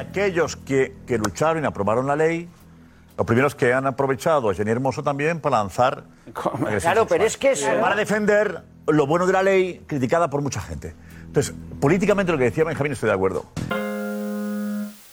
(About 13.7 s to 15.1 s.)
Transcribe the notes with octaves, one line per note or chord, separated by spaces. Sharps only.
G#3 C5 F5